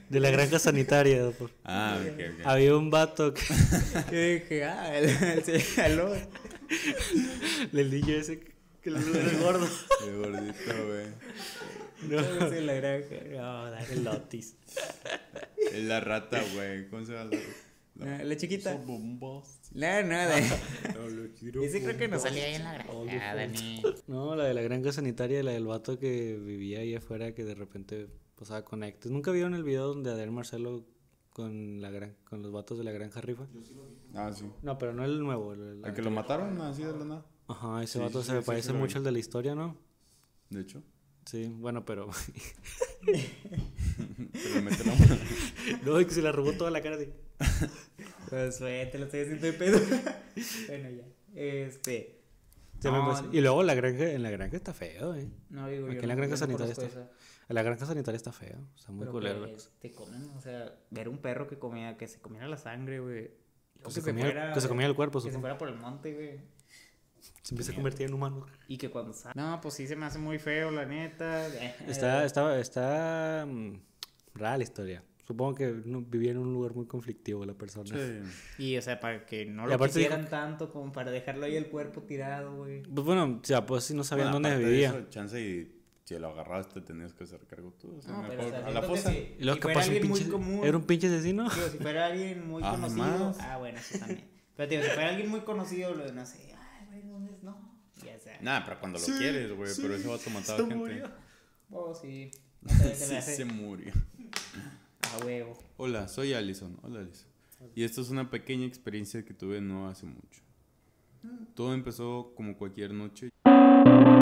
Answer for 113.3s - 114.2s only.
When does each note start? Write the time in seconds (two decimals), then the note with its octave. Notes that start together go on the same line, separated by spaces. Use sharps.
113.46 B3 C#4
113.85 B2 C4 D4
114.01 C#4
114.05 C4 D4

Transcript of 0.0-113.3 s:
de la granja sanitaria. por- Ah, ok, ok. Había un vato que, Yo dije, ah, el, el, jaló. el niño ese que le era gordo. Qué gordito, güey. No, es la granja. No, dale. El Otis. Es la rata, güey. ¿Cómo se llama la No, la chiquita. Son bombos. No, no, de... No, lo quiero Ese creo que no bombos. salía ahí en la granja, Dani. No, la de la granja sanitaria, la del vato que vivía ahí afuera que de repente pasaba conectes. ¿Nunca vieron el video donde Adel Marcelo con la gran, con los vatos de la granja rifa? Ah, sí. No, pero no el nuevo. El, ¿El que lo mataron así de la nada? Ajá, ese Sí, vato sí, se me sí, parece sí lo mucho vi. al de la historia, ¿no? De hecho. Sí, bueno, pero. Se le mete la mano. no, y que se la robó toda la cara de. Pues fue, te lo estoy haciendo de pedo. bueno, ya. Este. Se No. Y luego la granja, en la granja está feo, eh. No, digo yo. Aquí en la no- granja yo no sanitaria está. esa. En la granja sanitaria está feo. Está muy culero. te comen, o sea, ver un perro que comía, que se comiera la sangre, güey. Que se comía- que se comía el cuerpo, Que se fuera por el monte, güey. Se empieza a convertir en humano. Y que cuando sale. No, pues sí se me hace muy feo, la neta. Está, está, está mm, rara la historia. Supongo que no- vivía en un lugar muy conflictivo la persona. Sí. Y, o sea, para que no Y lo quisieran dijo- tanto como para dejarlo ahí el cuerpo tirado, güey. Pues bueno, o sea, pues sí no sabían Bueno, dónde vivía. eso, chance y si lo agarrabas te tenías que hacer cargo tú. O sea, No, pero, mejor o sea, a la fosa. si- si fuera alguien muy pinche, común- era un pinche asesino. Digo, si fuera alguien muy Ah, conocido. más. Ah, bueno, eso también. Pero, tío, si fuera alguien muy conocido, lo de no sé, ay, güey, ¿dónde es? No. Ya sea. Nada, pero cuando lo quieres, güey. pero ese vato mataba se gente. murió. Oh, sí. No sé, se me Sí, se murió. A huevo. Hola, soy Allison. Hola, Allison. Y esto es una pequeña experiencia que tuve no hace mucho. Todo empezó como cualquier noche.